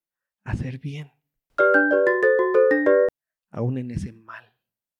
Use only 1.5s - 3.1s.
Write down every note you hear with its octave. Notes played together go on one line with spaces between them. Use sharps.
G4 B4 D5 F6
D4 G6
G4 B4 D5
F#4 A6
A4 C5 A6
F#4
A4 C5
D4 A#6
G4 B4 D5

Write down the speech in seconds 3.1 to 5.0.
aún en ese mal.